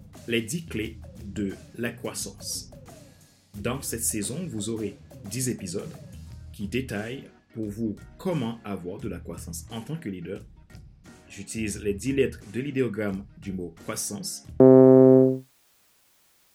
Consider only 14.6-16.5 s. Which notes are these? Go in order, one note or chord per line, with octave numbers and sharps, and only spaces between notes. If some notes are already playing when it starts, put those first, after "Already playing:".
Already playing: C3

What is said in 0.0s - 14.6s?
les 10 clés de la croissance. Dans cette saison, vous aurez 10 épisodes qui détaillent pour vous comment avoir de la croissance en tant que leader. J'utilise les 10 lettres de l'idéogramme du mot croissance